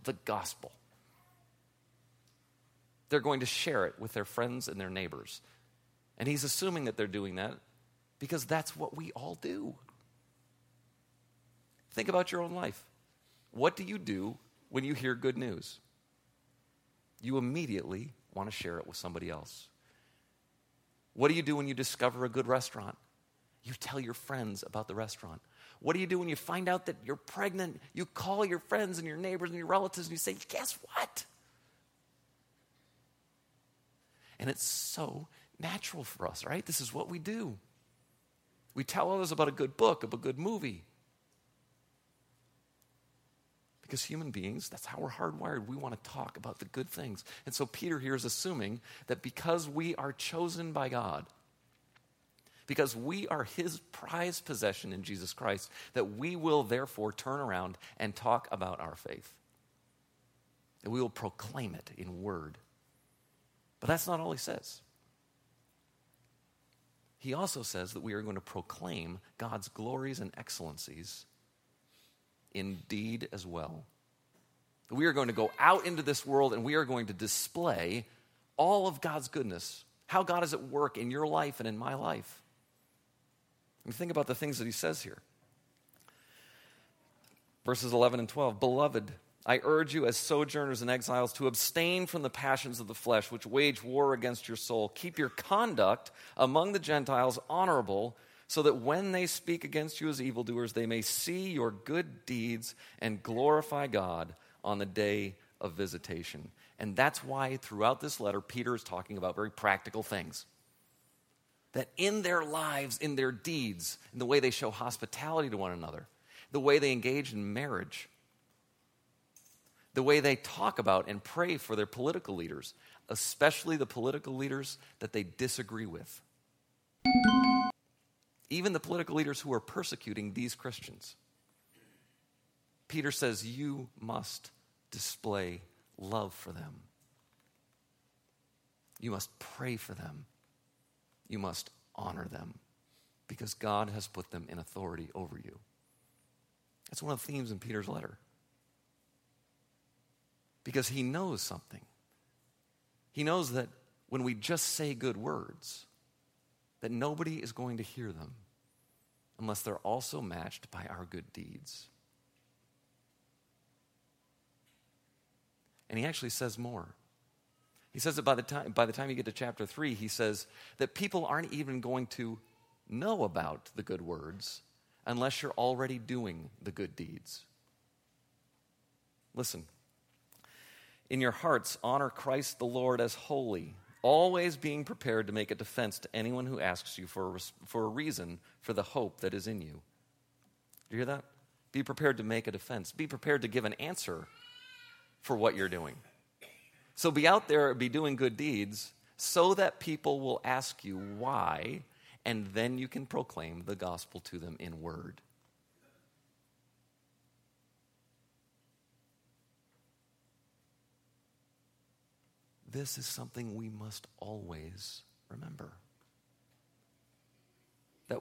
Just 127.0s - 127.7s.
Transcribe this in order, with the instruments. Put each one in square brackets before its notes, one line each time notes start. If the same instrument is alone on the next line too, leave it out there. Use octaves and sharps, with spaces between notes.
[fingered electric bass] C4 [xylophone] F#5
[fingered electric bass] B3
[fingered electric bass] A3 [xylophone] F#6
[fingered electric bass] C4 [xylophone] C6
[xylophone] F#5